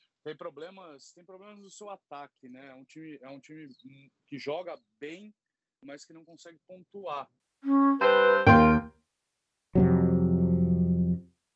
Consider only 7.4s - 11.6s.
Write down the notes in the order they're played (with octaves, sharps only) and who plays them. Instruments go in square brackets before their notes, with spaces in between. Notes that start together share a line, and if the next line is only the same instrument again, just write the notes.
[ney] C#4
[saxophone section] G2 C4 C5 [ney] B4
[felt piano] D#2 [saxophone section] F4 [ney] A#4 [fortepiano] G5 C6
[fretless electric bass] F2 C3 F#3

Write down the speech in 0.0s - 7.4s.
tem problemas, tem problemas no seu ataque, né? É um time, é um time que joga bem, mas que não consegue pontuar.